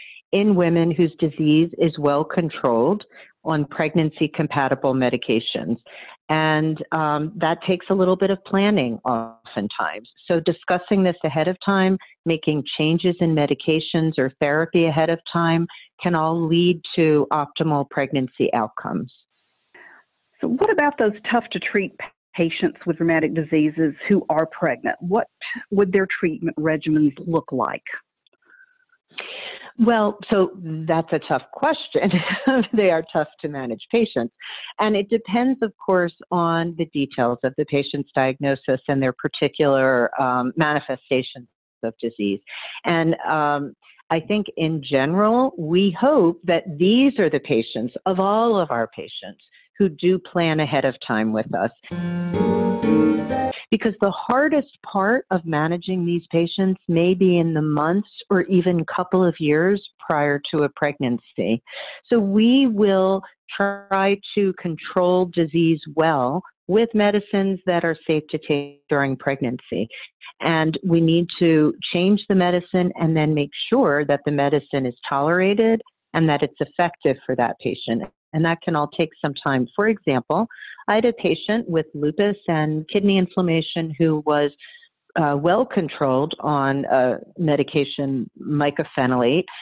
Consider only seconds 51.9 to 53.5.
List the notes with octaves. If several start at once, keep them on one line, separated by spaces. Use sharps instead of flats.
F3
F#3 A3 A#3 D4 G#4
D#3 A3 A#3 C#4
D5
C4 C5 D#5 G5